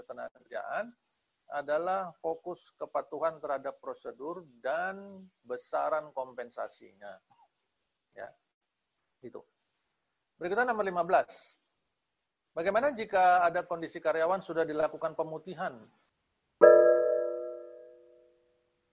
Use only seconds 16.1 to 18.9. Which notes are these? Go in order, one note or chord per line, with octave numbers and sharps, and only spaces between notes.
F4 A4 B4 D5 D#5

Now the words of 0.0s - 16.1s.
ketenagakerjaan adalah fokus kepatuhan terhadap prosedur dan besaran kompensasinya. Ya. Gitu. Berikutnya nomor 15. Bagaimana jika ada kondisi karyawan sudah dilakukan pemutihan